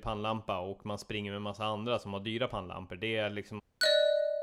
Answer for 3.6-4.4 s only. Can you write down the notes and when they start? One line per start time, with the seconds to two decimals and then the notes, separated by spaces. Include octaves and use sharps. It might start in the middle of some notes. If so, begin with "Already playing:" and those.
3.81 D5 D#5 F#6